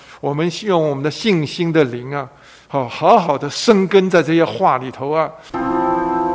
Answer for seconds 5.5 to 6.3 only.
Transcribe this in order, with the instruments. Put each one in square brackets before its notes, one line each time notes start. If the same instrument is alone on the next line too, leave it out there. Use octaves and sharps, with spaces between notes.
[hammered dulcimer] E3 F3 C4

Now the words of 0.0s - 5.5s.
我们用我们的信心的灵啊。好，好好的生根在这些话里头啊，